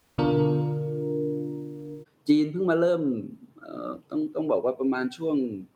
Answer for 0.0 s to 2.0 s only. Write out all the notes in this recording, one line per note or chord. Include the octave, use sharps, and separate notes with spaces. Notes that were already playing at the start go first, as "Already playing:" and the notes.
B2 D3 D4 F4 A#4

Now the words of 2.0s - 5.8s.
จีนเพิ่งมาเริ่มต้องต้องบอกว่าประมาณช่วง